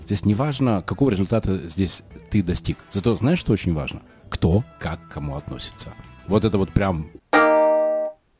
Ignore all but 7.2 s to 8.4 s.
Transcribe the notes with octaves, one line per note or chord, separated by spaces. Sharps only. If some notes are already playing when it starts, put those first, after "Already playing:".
A#3 D#4 G4